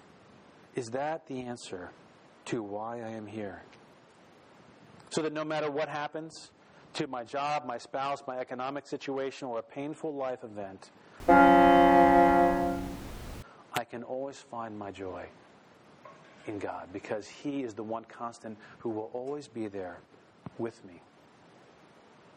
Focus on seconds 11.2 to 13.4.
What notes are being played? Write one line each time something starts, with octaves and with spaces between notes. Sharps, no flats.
F3 F#3 C#4